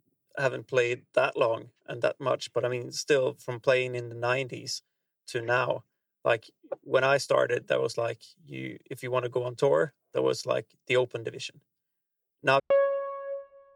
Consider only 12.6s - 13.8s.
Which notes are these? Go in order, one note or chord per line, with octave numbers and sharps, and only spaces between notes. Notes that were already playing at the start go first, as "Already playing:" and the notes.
C#5